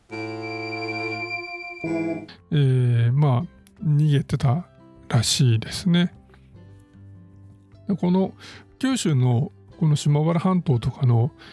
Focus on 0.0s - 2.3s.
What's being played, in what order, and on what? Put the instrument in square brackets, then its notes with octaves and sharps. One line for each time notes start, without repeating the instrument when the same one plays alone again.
[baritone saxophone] A2 [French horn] F4 [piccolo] D7
[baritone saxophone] G#2 [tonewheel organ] E3 E4